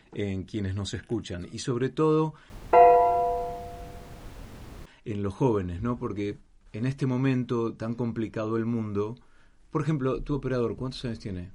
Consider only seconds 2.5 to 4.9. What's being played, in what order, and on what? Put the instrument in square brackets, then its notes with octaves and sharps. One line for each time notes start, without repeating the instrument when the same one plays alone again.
[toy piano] F#4 B4 F5 F#5 A5 B5